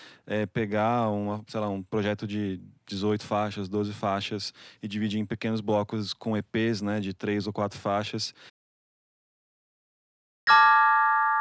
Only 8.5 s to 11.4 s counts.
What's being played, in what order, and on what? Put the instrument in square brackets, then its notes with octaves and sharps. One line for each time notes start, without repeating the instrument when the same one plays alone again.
[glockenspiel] A5 D6 F6 G#6 A#6